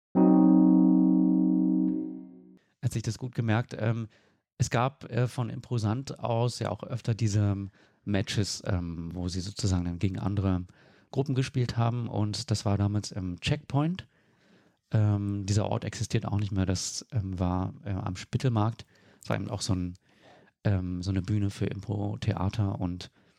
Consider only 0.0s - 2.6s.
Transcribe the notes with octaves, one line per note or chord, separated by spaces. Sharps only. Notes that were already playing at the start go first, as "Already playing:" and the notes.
F#3 C4 D#4 F#4